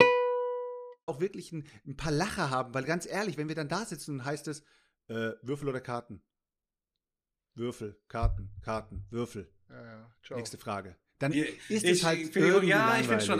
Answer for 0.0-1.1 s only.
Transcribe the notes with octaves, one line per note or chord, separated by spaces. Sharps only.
B4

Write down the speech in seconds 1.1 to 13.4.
auch wirklich ein, ein paar Lacher haben. Weil ganz ehrlich, wenn wir dann da sitzen und heißt es, äh, Würfel oder Karten? Würfel, Karten, Karten, Würfel. Ja, ja. Nächste Frage. Dann ist ich, es halt für die, irgendwie ja, ich finde schon.